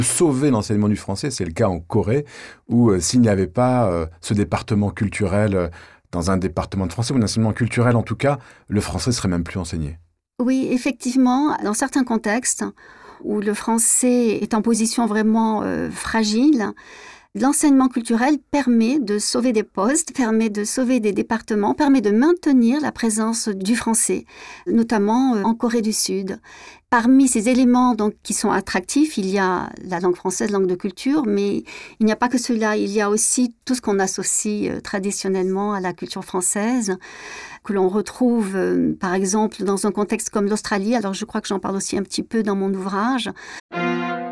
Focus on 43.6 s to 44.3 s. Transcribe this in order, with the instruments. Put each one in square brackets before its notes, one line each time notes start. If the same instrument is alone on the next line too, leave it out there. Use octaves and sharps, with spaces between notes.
[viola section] F3 B3 F4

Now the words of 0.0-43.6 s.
sauver l'enseignement du français? C'est le cas en Corée, où euh, s'il n'y avait pas euh, ce département culturel dans un département de français ou un enseignement culturel en tout cas, le français serait même plus enseigné. Oui, effectivement, dans certains contextes où le français est en position vraiment euh, fragile, l'enseignement culturel permet de sauver des postes, permet de sauver des départements, permet de maintenir la présence du français, notamment euh, en Corée du Sud. Parmi ces éléments donc, qui sont attractifs, il y a la langue française, langue de culture, mais il n'y a pas que cela. Il y a aussi tout ce qu'on associe euh, traditionnellement à la culture française, que l'on retrouve euh, par exemple dans un contexte comme l'Australie. Alors je crois que j'en parle aussi un petit peu dans mon ouvrage,